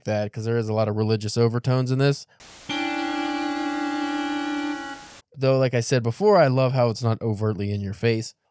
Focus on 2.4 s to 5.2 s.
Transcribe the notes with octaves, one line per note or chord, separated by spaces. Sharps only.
C#4 D4 E4 G5 F#6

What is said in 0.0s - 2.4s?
that because there is a lot of religious overtones in this.